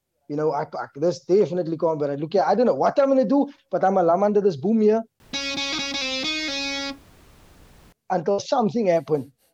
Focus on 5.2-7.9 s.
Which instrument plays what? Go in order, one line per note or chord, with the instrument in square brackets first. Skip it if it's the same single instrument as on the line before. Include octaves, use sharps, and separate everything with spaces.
[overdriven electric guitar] C#4
C#4
D#4
C#4
C#4
C4
D#4
C#4